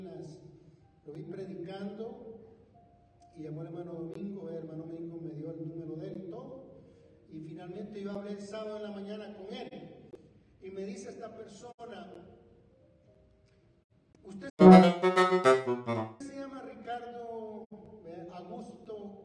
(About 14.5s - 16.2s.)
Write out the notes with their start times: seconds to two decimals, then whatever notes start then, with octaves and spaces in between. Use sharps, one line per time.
14.60 D#3 F#3
14.71 E3
14.82 F3
15.03 F#3
15.17 F#3
15.31 F#3
15.45 C3
15.66 B2
15.87 A#2
15.95 A2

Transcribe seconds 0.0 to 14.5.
las, lo vi predicando y llamó al hermano Domingo, el hermano Domingo me dio el número de él y todo. Y finalmente yo hablé el sábado en la mañana con él. Y me dice esta persona, Usted